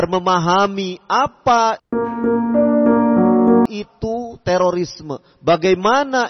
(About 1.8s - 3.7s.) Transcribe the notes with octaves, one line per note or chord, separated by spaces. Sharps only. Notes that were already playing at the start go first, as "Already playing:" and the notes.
A#3
A#3
D4
A#3
F#3
A#3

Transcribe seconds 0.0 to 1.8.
memahami apa